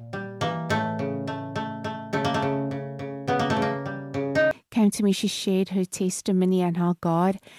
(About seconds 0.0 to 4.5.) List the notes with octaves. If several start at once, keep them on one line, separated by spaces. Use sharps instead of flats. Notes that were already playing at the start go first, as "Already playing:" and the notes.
Already playing: A#2
G3
E3 A#3
A2 A3
C#3
A3
A3
A3
C#3 A3
A#3
A3
C#3
C#3
C#3
C#3 B3
A#3
A3
C#3
A#3
G3
C#3
D#4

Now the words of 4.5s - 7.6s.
came to me. She shared her testimony and how God